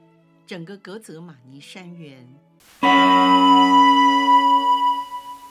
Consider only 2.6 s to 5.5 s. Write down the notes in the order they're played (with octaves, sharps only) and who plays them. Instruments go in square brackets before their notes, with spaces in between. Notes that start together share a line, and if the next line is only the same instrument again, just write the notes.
[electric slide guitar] C#4 A#4 F#5 [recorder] B5